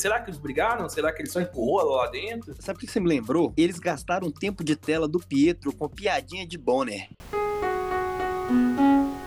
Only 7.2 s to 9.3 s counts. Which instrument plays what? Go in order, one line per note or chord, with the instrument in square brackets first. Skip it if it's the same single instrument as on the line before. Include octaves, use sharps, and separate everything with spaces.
[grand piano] G#4
F#4
F#4
F#4
[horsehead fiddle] B3
C#4